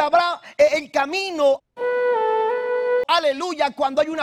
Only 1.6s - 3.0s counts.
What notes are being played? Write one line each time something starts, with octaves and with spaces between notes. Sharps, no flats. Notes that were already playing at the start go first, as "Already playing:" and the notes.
B4
A4
B4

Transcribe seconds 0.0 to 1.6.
habrá eh, el camino,